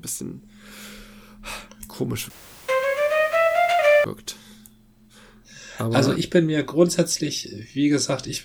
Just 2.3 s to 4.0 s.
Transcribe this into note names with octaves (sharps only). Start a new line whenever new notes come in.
C5
C#5
D5
D#5
E5
F5
F5
D#5
D5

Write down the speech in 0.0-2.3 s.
bisschen komisch